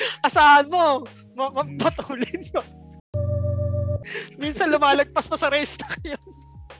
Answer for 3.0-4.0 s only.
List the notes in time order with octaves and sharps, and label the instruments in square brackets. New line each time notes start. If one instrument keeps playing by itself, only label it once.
[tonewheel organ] F#2 A#2 D5